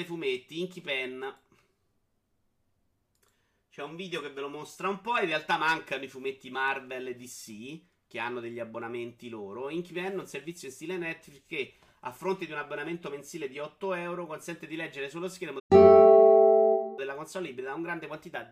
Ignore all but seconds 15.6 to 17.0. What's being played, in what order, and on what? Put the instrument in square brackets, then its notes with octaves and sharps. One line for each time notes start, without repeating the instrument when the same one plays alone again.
[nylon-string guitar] A3 G4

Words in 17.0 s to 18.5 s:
della console ibrida una grande quantità,